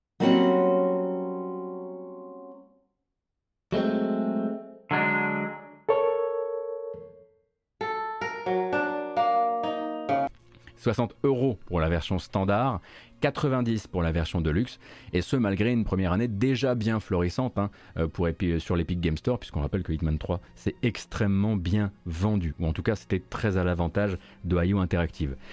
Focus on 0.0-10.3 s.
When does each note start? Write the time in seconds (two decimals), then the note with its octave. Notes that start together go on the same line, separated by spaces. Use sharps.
0.20 F#3 G3 A#3 C4 C#4 F#4
3.72 F#3 G#3 A3 C4
4.91 D3 F#3 G#3 D4
5.89 A4 A#4 C#5
7.81 A4
8.21 A#4
8.46 F#3
8.73 D4
9.17 A#3
9.63 D#4
10.09 C#3